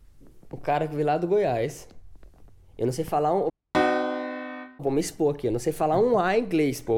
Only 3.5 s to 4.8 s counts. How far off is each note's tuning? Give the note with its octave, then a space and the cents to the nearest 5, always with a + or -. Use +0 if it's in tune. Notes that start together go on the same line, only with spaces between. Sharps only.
C4 -45 D#4 -40 F#4 +0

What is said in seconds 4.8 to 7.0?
Vou me expor aqui. Eu não sei falar um A em inglês, pô.